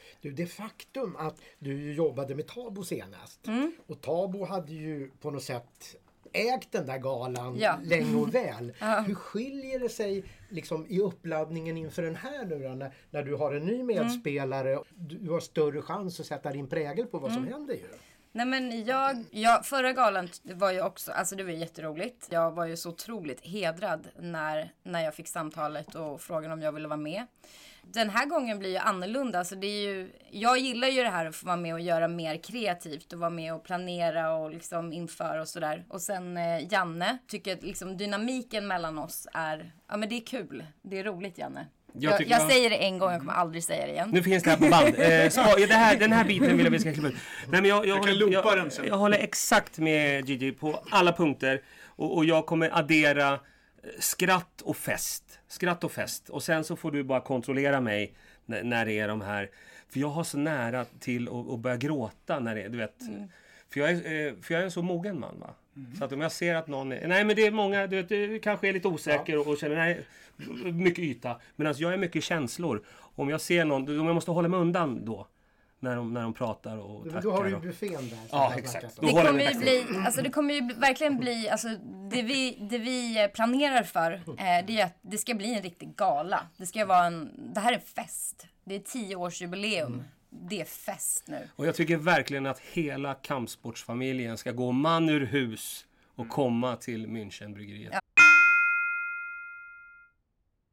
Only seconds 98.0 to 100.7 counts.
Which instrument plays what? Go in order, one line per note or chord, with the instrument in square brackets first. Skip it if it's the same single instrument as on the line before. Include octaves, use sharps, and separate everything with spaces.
[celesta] F6 C7 D#7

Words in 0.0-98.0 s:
Du, det faktum att du jobbade med Tabo senast Mm. och Tabo hade ju på något sätt ägt den där galan Ja. länge och väl. Hur skiljer det sig liksom i uppladdningen inför den här nu då, när, när du har en ny medspelare? Du, du har större chans att sätta din prägel på vad som Mm. händer ju. Nej men jag, jag, förra galan var ju också, alltså det var ju jätteroligt. Jag var ju så otroligt hedrad när, när jag fick samtalet och frågan om jag ville vara med. Den här gången blir ju annorlunda. Alltså det är ju, jag gillar ju det här att få vara med och göra mer kreativt och vara med och planera och liksom inför och sådär. Och sen eh, Janne tycker att liksom dynamiken mellan oss är, ja men det är kul. Det är roligt Janne. Jag Jag, jag, säger det en gång, jag kommer aldrig säga det igen. Nu finns det här på band. Eh, spa, det här, den här biten vill jag vi ska klippa ut. Nej, men jag, jag, kan håller- loopa jag, den sen. jag håller exakt med Gigi på alla punkter. Och, och jag kommer addera eh, skratt och fest. Skratt och fest. Och sen så får du bara kontrollera mig När, när det är de här... För jag har så nära till att, att börja gråta när det är, du vet. För, jag är, eh, för jag är en så mogen man va. Så att om jag ser att någon är... Nej men det är många, du vet, du kanske är lite osäker och, och känner nej, mycket yta. Men alltså jag är mycket känslor. Om jag ser någon, om jag måste hålla mig undan då. När de, när de pratar och tackar. Då har du ju buffén där. Ja, exakt. Det kommer ju bli, alltså det kommer ju verkligen bli, alltså det vi, det vi planerar för, eh, det är att det ska bli en riktig gala. Det ska vara en, det här är fest. Det är tioårsjubileum. Det är fest nu. Och jag tycker verkligen att hela kampsportsfamiljen ska gå man ur hus och komma till Münchenbryggeriet Ja.